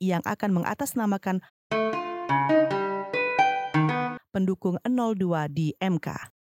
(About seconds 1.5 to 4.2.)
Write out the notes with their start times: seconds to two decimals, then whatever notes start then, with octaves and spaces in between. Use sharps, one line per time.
1.71 A3
1.93 F4
2.29 C#3
2.49 D#4
2.71 G3
3.13 B4
3.39 G5
3.74 D#3
3.89 B3